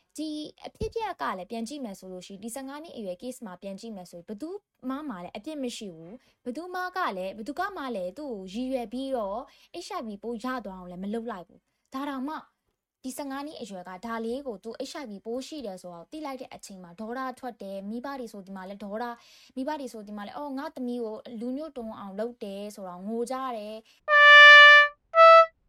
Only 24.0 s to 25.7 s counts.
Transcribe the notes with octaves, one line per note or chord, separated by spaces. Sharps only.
D5
E5